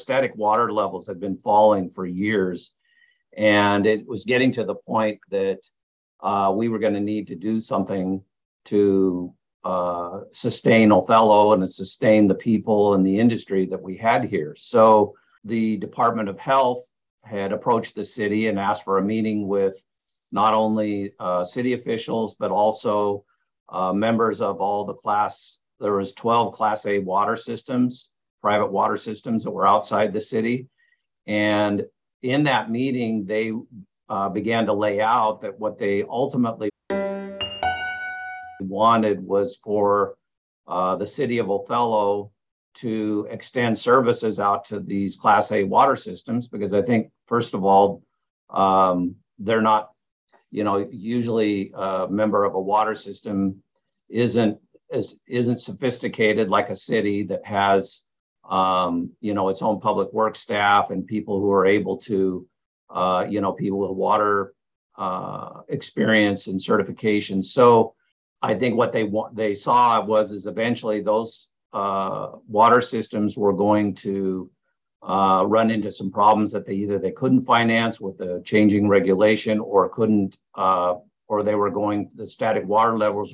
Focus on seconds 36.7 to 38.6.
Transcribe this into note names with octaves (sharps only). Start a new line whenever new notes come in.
G3
F7
F#5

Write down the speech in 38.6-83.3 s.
wanted was for uh, the city of Othello to extend services out to these Class A water systems, because I think, first of all, um, they're not, you know, usually a member of a water system isn't is, isn't sophisticated like a city that has um, you know, its own public works staff and people who are able to, uh, you know, people with water uh, experience and certification. So I think what they want, they saw was is eventually those uh, water systems were going to uh, run into some problems that they either they couldn't finance with the changing regulation or couldn't uh, or they were going the static water levels